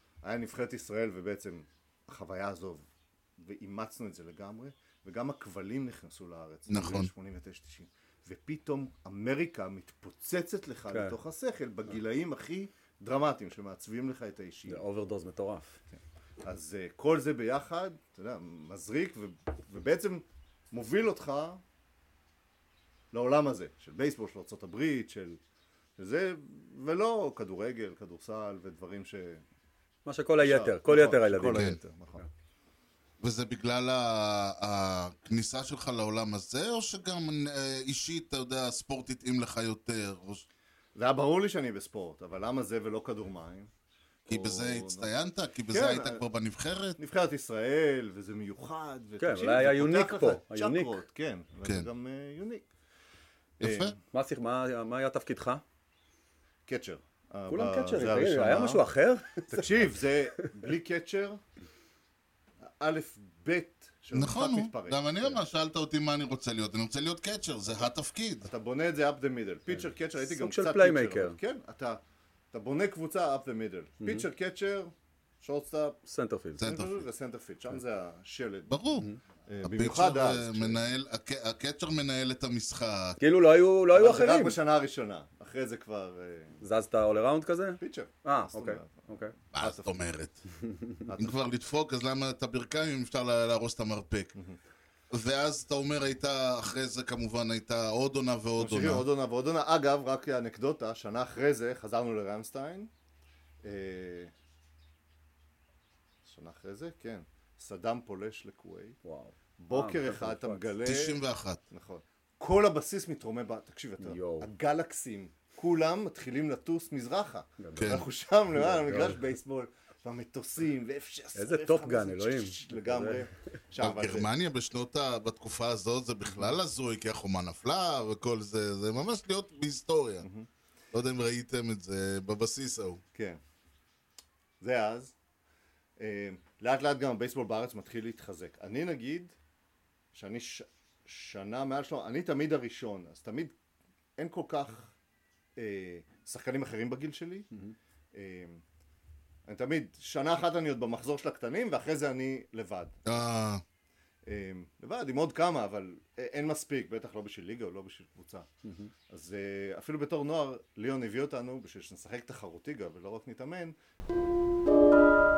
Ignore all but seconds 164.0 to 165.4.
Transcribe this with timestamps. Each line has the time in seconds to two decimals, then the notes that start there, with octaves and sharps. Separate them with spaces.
164.09 F4
164.66 D4 F4 G#4 D5 D#5
164.92 D#5 B5 D#6 F6